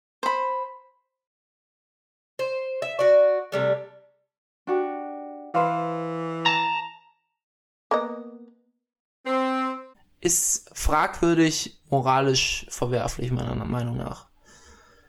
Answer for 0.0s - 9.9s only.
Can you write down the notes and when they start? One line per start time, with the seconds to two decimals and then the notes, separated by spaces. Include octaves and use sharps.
0.23 C5 B5
2.39 C5
2.82 E5
2.99 F#4 D5
3.52 C3 G3 A3
4.67 D4 F#4 G4
5.54 E3 B4 C5 F5
6.46 A5 A#5
7.91 A#3 B3 D#5
9.26 C4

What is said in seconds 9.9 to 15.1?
ist fragwürdig, moralisch verwerflich, meiner Meinung nach.